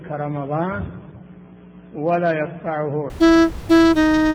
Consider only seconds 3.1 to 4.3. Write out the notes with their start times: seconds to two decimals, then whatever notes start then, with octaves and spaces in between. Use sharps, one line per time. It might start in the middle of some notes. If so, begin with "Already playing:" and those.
3.20 E4
3.69 E4
3.95 D#4